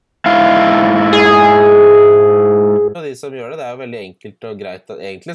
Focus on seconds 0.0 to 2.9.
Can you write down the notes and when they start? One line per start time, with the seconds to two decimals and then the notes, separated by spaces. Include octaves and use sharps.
0.26 G#2 E4 F5
1.13 G#4